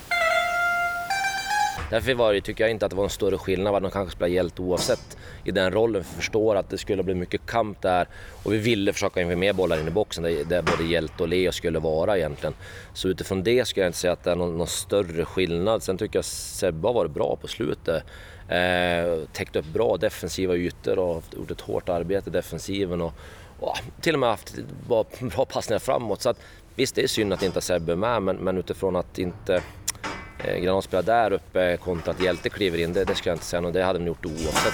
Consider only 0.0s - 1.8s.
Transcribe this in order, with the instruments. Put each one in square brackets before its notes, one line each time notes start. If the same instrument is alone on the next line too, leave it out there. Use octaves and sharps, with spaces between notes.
[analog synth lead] F5
E5
F5
G5
G5
G5
G#5
G5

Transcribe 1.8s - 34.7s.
därför var det, tycker jag inte att det var en större skillnad. De kanske spelar hjälte oavsett i den rollen. För förstår att det skulle bli mycket kamp där och vi ville försöka få mer bollar in i boxen där, där både hjälte och Leo skulle vara egentligen. Så utifrån det skulle jag inte säga att det är någon, någon större skillnad. Sen tycker jag Sebbe har varit bra på slutet. Eh, täckt upp bra defensiva ytor och gjort ett hårt arbete i defensiven. Och, och till och med haft bra, bra passningar framåt. Så att, Visst, det är synd att inte Sebbe är med, men, men utifrån att inte eh, Granat spelar där uppe kontra att Hjälte kliver in, det, det skulle jag inte säga. Och det hade de gjort oavsett